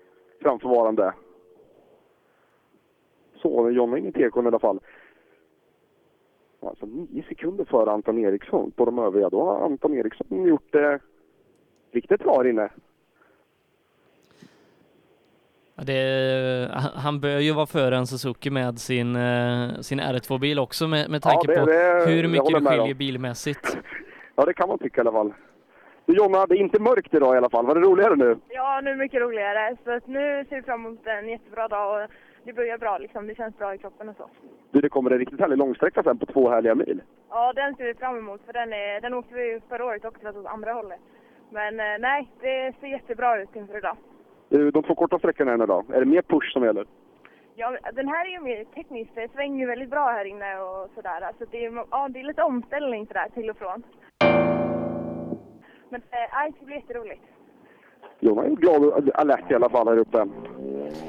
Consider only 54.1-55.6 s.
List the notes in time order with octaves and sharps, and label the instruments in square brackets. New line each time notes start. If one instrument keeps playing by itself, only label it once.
[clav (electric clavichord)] A1 E2 F4 D5 G5 A#5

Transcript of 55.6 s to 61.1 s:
Men eh, nej, det blir jätteroligt. Jonna är glad och alert i alla fall här uppe.